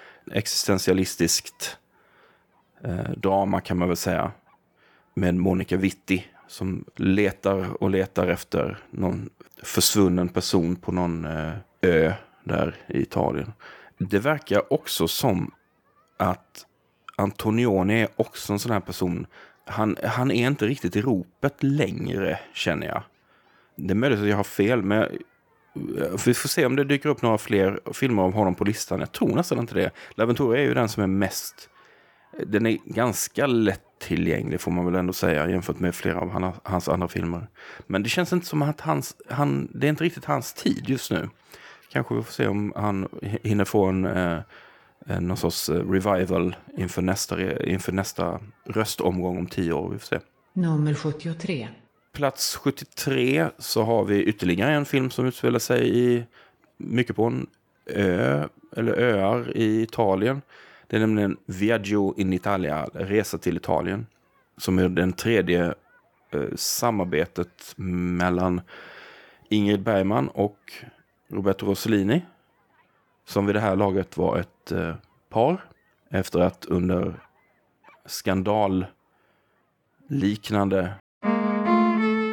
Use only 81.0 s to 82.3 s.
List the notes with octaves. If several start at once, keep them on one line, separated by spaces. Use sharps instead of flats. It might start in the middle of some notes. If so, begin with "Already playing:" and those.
G#3 A#3
A3 F4
A4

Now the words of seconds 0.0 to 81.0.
Existentialistiskt eh, drama kan man väl säga. Med Monica Vitti som letar och letar efter någon försvunnen person på någon eh, ö där i Italien. Det verkar också som att Antonioni är också en sån här person. Han, han är inte riktigt i ropet längre, känner jag. Det är möjligt att jag har fel, men eh, vi får se om det dyker upp några fler filmer av honom på listan. Jag tror nästan inte det. Laventura är ju den som är mest... Den är ganska lätt lättillgänglig får man väl ändå säga jämfört med flera av hans andra filmer. Men det känns inte som att hans, han, det är inte riktigt hans tid just nu. Kanske vi får se om han hinner få en, eh, en någon sorts eh, revival inför nästa, inför nästa röstomgång om tio år. Vi får se. Nummer 73. Plats 73 så har vi ytterligare en film som utspelar sig i mycket på en ö eller öar i Italien. Det är nämligen Viaggio in Italia, Resa till Italien. Som är den tredje eh, samarbetet mellan Ingrid Bergman och Roberto Rossellini. Som vid det här laget var ett eh, par. Efter att under skandalliknande